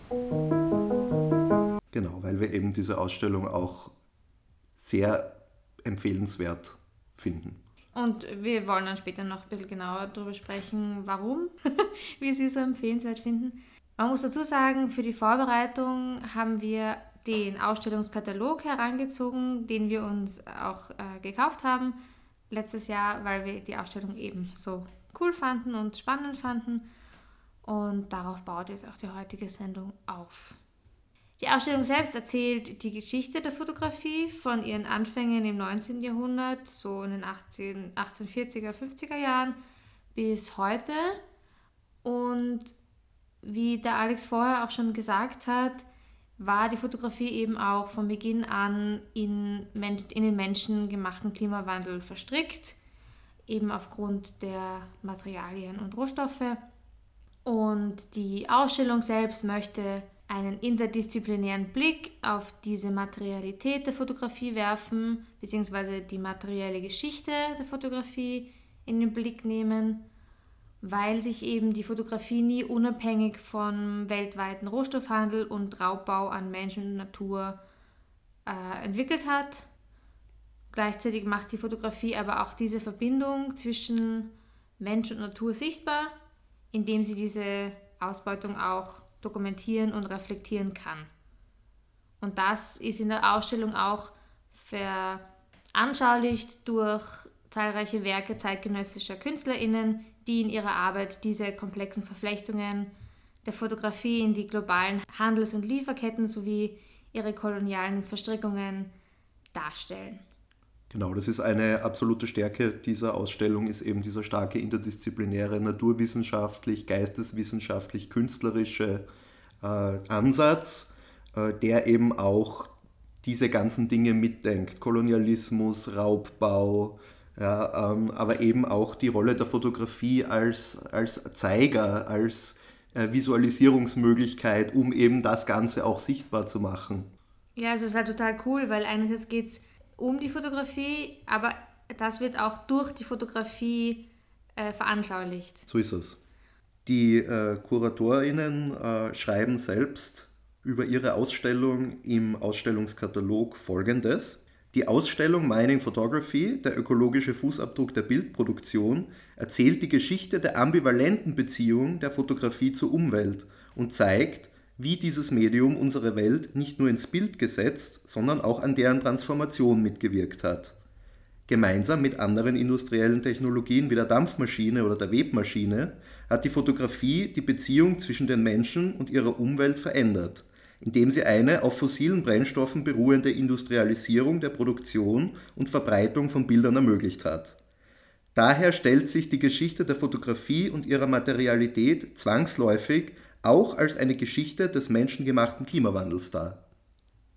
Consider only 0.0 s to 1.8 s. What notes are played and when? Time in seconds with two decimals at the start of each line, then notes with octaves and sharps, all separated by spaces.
0.11 B3
0.31 D#3
0.51 E4
0.71 G#3
0.90 B3
1.11 D#3
1.31 E4
1.50 G#3